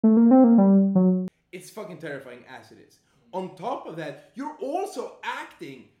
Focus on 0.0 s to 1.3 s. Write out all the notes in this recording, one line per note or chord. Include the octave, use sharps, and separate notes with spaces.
A3
A#3
C4
A#3
G3
F#3